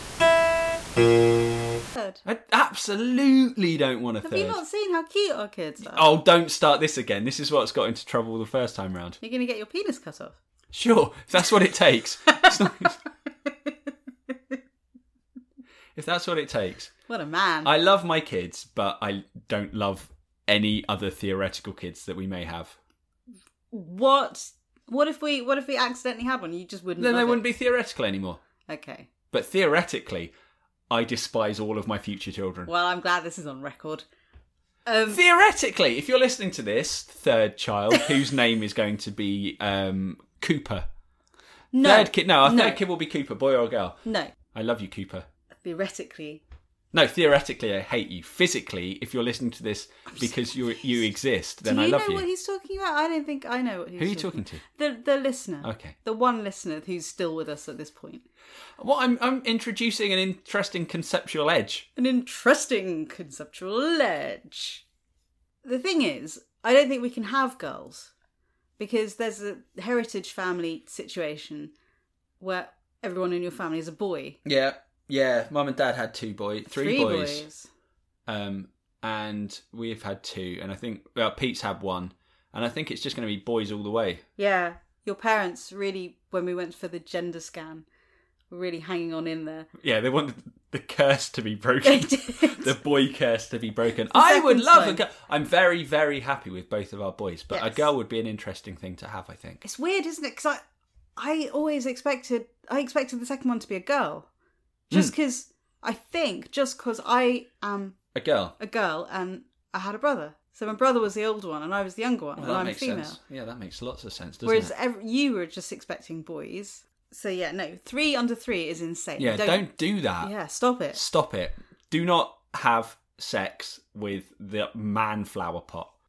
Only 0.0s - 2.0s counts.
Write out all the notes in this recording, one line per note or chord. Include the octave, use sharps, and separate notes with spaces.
E4
A#2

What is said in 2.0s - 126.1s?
third. I absolutely don't want a Have third. you not seen how cute our kids are? Oh, don't start this again. This is what's got into trouble the first time round. You're going to get your penis cut off. Sure, that's what it takes. If that's what it takes. What a man. I love my kids, but I don't love any other theoretical kids that we may have. What? What if we? What if we accidentally had one? You just wouldn't. Then they it. wouldn't be theoretical anymore. Okay. But theoretically, I despise all of my future children. Well, I'm glad this is on record. Um, Theoretically, if you're listening to this third child, whose name is going to be um, Cooper. No. Third kid, no, our no. third kid will be Cooper, boy or girl. No. I love you, Cooper. Theoretically, No, theoretically, I hate you. Physically, if you're listening to this because you you exist, then do I you love know you. what he's talking about? I don't think I know what he's Who are you talking to? The the listener. Okay. The one listener who's still with us at this point. Well, I'm I'm introducing an interesting conceptual edge. An interesting conceptual edge. The thing is, I don't think we can have girls because there's a heritage family situation where everyone in your family is a boy. Yeah, yeah. Mum and Dad had two boys, three, Three boys, um, and we've had two, and I think well, Pete's had one, and I think it's just going to be boys all the way. Yeah, your parents really, when we went for the gender scan, really hanging on in there. Yeah, they wanted the curse to be broken, the boy curse to be broken. I would love a girl. I'm very, very happy with both of our boys, but a girl would be an interesting thing to have. I think. It's weird, isn't it? Because I, I always expected, I expected the second one to be a girl, Hmm. just because I think, just because I am A girl. a girl and I had a brother, so my brother was the older one and I was the younger one, Well, and that I'm makes female. sense. Yeah, that makes lots of sense, doesn't Whereas you were just expecting boys. So yeah, no, three under three is insane. Yeah, don't, do that. Yeah, stop it. Stop it. Do not have sex with the man flower pot.